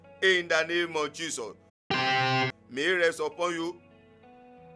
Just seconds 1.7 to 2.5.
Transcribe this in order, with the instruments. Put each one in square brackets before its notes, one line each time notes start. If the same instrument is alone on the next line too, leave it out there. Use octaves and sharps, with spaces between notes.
[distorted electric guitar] G4 C5